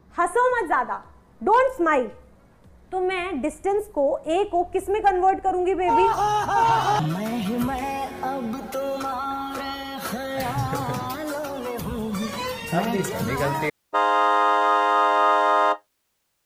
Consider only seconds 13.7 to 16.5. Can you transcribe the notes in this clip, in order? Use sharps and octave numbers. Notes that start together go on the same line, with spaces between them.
D#4 G#4 C5 D#5 F5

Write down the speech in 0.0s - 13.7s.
हंसो मत ज़्यादा। डोंट स्माइल तो मैं डिस्टेंस को ए को किसमें कन्वर्ट करूँगी बेबी अब भी भी गलती